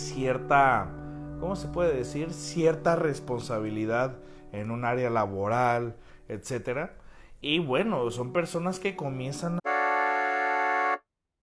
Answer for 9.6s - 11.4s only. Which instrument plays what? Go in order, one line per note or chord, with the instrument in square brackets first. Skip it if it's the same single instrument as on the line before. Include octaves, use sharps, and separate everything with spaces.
[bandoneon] D4 F#4 A4 C#5 D5 F5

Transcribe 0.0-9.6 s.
cierta, ¿cómo se puede decir? Cierta responsabilidad en un área laboral, etcétera. Y bueno, son personas que comienzan